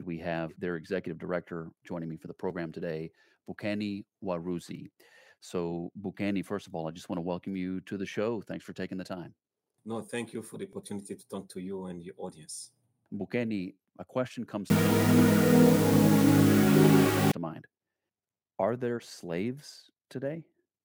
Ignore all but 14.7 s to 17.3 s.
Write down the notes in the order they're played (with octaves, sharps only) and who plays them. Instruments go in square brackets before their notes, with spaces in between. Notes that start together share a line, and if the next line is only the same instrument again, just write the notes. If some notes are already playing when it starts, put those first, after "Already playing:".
Already playing: [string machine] G#2 E3 G#3 B3 A#4
G#2 D#3 G#3 C#4 A4
F#4
G4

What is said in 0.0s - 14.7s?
we have their executive director joining me for the program today, Bukeni Waruzi. So, Bukeni, first of all, I just want to welcome you to the show. Thanks for taking the time. No, thank you for the opportunity to talk to you and your audience. Bukeni, a question comes